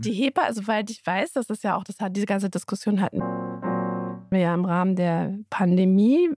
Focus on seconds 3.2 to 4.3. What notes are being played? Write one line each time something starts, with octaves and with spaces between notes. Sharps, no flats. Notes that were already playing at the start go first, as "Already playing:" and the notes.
Already playing: A#2 F#3 C4
A#2 F#3 C4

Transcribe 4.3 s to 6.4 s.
wir ja im Rahmen der Pandemie.